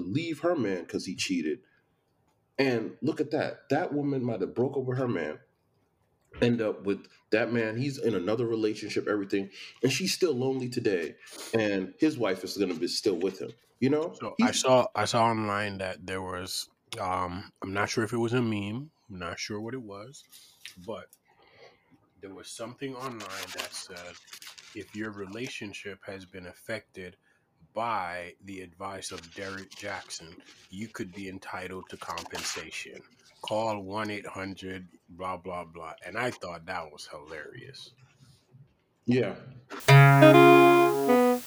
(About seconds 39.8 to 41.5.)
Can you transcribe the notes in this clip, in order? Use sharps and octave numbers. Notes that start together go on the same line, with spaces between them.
C#3
D#4
F4
B3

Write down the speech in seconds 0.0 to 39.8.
leave her man because he cheated. And look at that. That woman might have broke up with her man end up with that man. He's in another relationship everything and she's still lonely today and his wife is going to be still with him you know? So I saw I saw online that there was um I'm not sure if it was a meme, I'm not sure what it was, but there was something online that said if your relationship has been affected by the advice of Derrick Jaxn, you could be entitled to compensation. Call 1 800 blah blah blah. And I thought that was hilarious. yeah